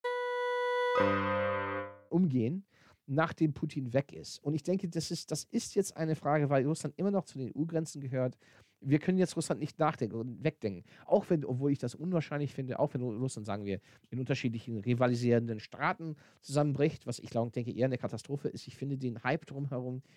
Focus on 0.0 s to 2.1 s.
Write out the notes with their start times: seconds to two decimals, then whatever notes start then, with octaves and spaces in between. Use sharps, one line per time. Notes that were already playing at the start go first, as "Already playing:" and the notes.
0.05 B4
0.95 G2 C5 D#6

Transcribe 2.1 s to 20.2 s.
umgehen, nachdem Putin weg ist. Und ich denke, das ist, das ist jetzt eine Frage, weil Russland immer noch zu den EU-Grenzen gehört wir können jetzt Russland nicht nachdenken und wegdenken. Auch wenn, obwohl ich das unwahrscheinlich finde, auch wenn Russland, sagen wir, in unterschiedlichen rivalisierenden Staaten zusammenbricht, was ich glaube, denke, eher eine Katastrophe ist. Ich finde den Hype drumherum